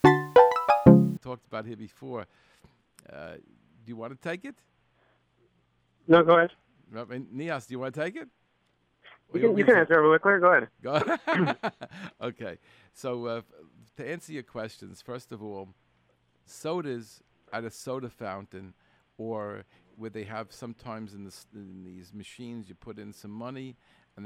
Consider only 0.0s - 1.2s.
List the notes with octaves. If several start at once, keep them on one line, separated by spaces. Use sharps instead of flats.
D3 F#4 A5 C6 A6 B6
B4 F5 G5 A5
B5 E6
D5 F5 G#5 D#6
C#3 F3 G#3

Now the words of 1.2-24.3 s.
talked about here before. Uh, do you want to take it? No, go ahead. Nias, do you want to take it? You can, you can answer, Wikler. Go ahead. Go ahead. okay. So, uh, to answer your questions, first of all, sodas at a soda fountain or where they have sometimes in, in these machines, you put in some money and